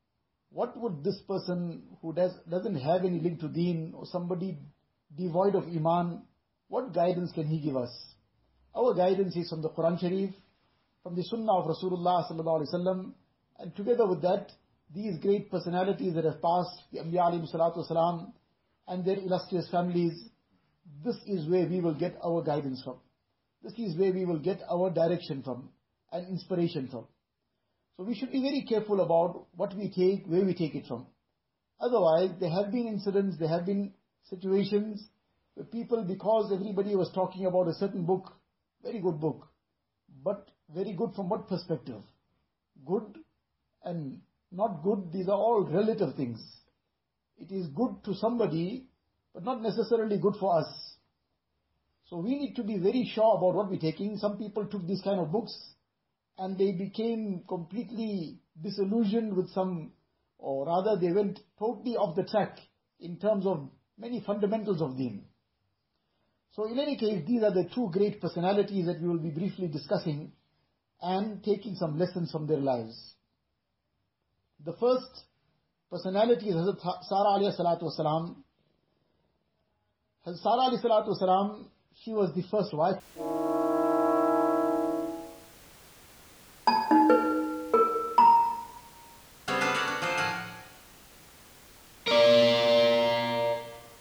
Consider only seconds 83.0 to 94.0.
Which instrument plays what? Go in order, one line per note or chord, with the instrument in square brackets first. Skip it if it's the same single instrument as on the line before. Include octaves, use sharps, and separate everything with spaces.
[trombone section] D#3 C#4 E4
[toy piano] A5
D#4
B4
A#4
A#5
[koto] C#3 G3 B3 C4 C5 C#5
B3 D4 A4 B4 F5
F#4 A#4 C#5 D5 F#5
D4
F3 A#3 A4 C5
A2 A#4 F#5 G#5
[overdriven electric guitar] A#4 D5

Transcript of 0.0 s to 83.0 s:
What would this person who does, doesn't have any link to deen, or somebody devoid of Iman, what guidance can he give us? Our guidance is from the Quran Sharif, from the Sunnah of Rasulullah sallallahu alaihi wasallam, and together with that, these great personalities that have passed, the Anbiya salatu wasalam, and their illustrious families, this is where we will get our guidance from. This is where we will get our direction from, and inspiration from. So we should be very careful about what we take, where we take it from. Otherwise, there have been incidents, there have been situations where people, because everybody was talking about a certain book, very good book, but very good from what perspective? Good and not good, these are all relative things. It is good to somebody, but not necessarily good for us. So we need to be very sure about what we're taking. Some people took these kind of books and they became completely disillusioned with some, or rather they went totally off the track in terms of many fundamentals of deen. So in any case, these are the two great personalities that we will be briefly discussing and taking some lessons from their lives. The first personality is Hazrat Sarah alayhi salatu wasalam. Hazrat Sarah alayhi salatu wasalam, she was the first wife